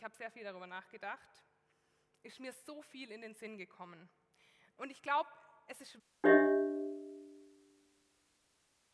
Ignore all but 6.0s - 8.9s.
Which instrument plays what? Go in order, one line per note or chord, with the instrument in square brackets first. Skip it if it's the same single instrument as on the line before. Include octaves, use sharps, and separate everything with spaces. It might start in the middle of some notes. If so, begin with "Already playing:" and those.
[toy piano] D4 G4 C#5 D#5 E5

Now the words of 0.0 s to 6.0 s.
habe sehr viel darüber nachgedacht, ist mir so viel in den Sinn gekommen. Und ich glaube, es ist